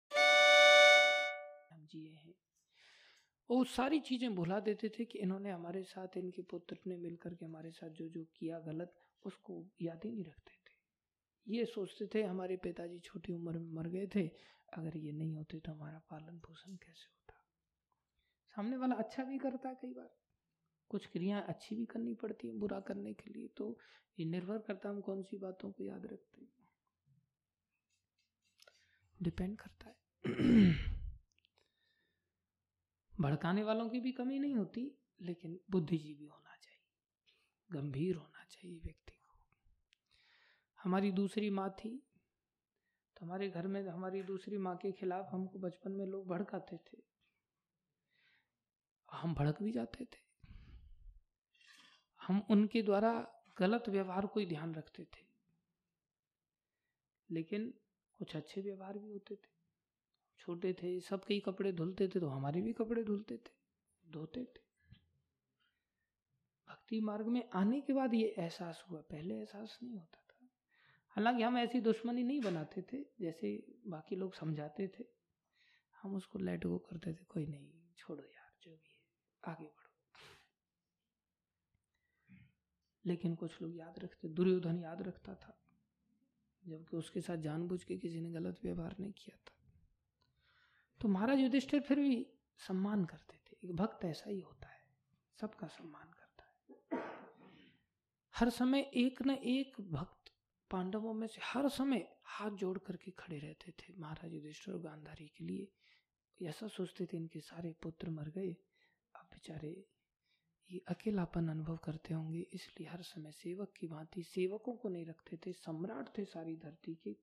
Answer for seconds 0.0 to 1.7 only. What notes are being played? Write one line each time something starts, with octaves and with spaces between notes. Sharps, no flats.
D5 F#5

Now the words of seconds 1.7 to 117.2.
हम जिए हैं। वो सारी चीज़ें भुला देते थे कि इन्होंने हमारे साथ, इनके पुत्र ने मिलकर के हमारे साथ जो जो किया गलत, उसको याद ही नहीं रखते। ये सोचते थे, हमारे पिताजी छोटी उम्र में मर गए थे, अगर ये नहीं होते तो हमारा पालन पोषण कैसे होता? सामने वाला अच्छा भी करता है कई बार। कुछ क्रियाएँ अच्छी भी करनी पड़ती हैं बुरा करने के लिए तो ये निर्भर करता हम कौन सी बातों को याद रखते हैं। डिपेंड करता है। भड़काने वालों की भी कमी नहीं होती, लेकिन बुद्धिजीवी होना चाहिए। गंभीर होना चाहिए व्यक्ति। हमारी दूसरी माँ थी तो हमारे घर में हमारी दूसरी माँ के खिलाफ हमको बचपन में लोग भड़काते थे। हम भड़क भी जाते थे। हम उनके द्वारा गलत व्यवहार को ही ध्यान रखते थे। लेकिन कुछ अच्छे व्यवहार भी होते थे। छोटे थे सबके ही कपड़े धुलते थे तो हमारे भी कपड़े धुलते थे, धोते थे। भक्ति मार्ग में आने के बाद ये एहसास हुआ, पहले एहसास नहीं होता हालाँकि हम ऐसी दुश्मनी नहीं बनाते थे, जैसे बाकी लोग समझाते थे। हम उसको लेट गो करते थे, कोई नहीं, छोड़ो यार, जो भी है, आगे बढ़ो। लेकिन कुछ लोग याद रखते, दुर्योधन याद रखता था, जबकि उसके साथ जानबूझ के किसी ने गलत व्यवहार नहीं किया था। तो महाराज युधिष्ठिर फिर भी सम्मान करते थे। एक भक्त ऐसा ही होता है, सबका सम्मान करता है। हर समय एक न एक भक्त पांडवों में से हर समय हाथ जोड़ करके खड़े रहते थे महाराज युधिष्ठिर और गांधारी के लिए। ऐसा सोचते थे इनके सारे पुत्र मर गए। अब बेचारे ये अकेलापन अनुभव करते होंगे, इसलिए हर समय सेवक की भांति सेवकों को नहीं रखते थे, सम्राट थे सारी धरती के,